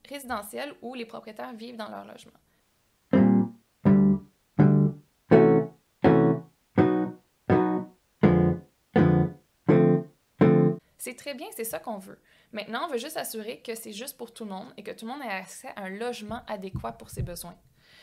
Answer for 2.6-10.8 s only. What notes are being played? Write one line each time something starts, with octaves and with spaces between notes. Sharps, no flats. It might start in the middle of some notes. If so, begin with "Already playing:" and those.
A#2 G3 C4
D2 D3 G3
D2 D3 G3
C3 E3 A3 C#4 F#4
C3 E3 A3 C#4 F#4
B2 F#3 B3 D#4 F#4
B2 F#3 B3 D#4 F#4
F2 D3 F3 G#3 B3
F2 D3 F3 G#3 B3
D3 F3 A3 C4
D3 F3 A3 C4